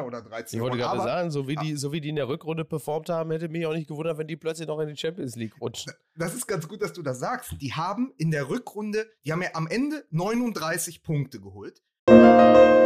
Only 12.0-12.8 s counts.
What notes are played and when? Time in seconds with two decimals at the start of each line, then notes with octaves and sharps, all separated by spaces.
12.08 A#2 A#3 D#4 C5
12.23 F5
12.39 D#5
12.55 C5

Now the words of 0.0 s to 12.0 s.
oder 13. Ich wollte gerade sagen, so wie, die, so wie die in der Rückrunde performt haben, hätte mich auch nicht gewundert, wenn die plötzlich noch in die Champions League rutschen. Das ist ganz gut, dass du das sagst. Die haben in der Rückrunde, die haben ja am Ende 39 Punkte geholt.